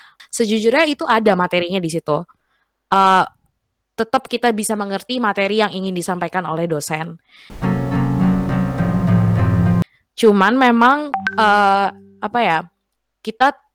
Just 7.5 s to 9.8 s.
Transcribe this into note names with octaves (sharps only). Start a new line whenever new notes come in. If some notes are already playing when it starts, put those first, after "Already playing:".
C3 F#3 A#3 C#4 A4
C3 F#3 A#3 C#4 A4
C2 C3 F#3
C2 C3 F#3
A1 A2 F3
A1 A2 F3
F#1 F#2 F3 C4
F3 C4